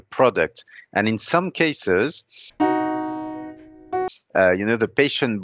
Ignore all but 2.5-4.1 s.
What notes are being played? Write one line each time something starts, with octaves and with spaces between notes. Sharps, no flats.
D#4 F#4
F#4